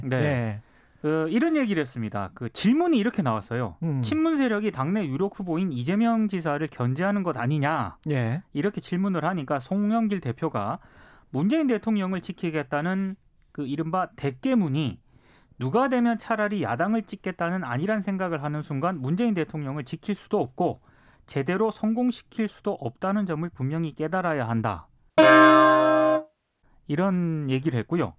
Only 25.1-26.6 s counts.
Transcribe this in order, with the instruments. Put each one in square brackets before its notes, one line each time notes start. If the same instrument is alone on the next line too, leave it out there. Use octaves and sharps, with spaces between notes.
[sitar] C3 D#4